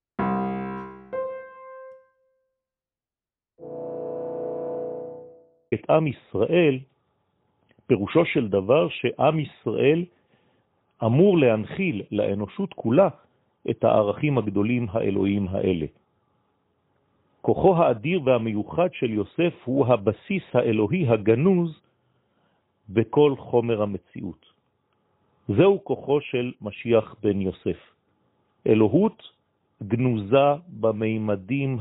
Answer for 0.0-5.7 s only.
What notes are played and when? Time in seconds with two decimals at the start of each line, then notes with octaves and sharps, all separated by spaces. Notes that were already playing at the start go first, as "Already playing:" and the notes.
0.19 C2
1.13 C5
3.60 F2 A#2 D3 E4 B4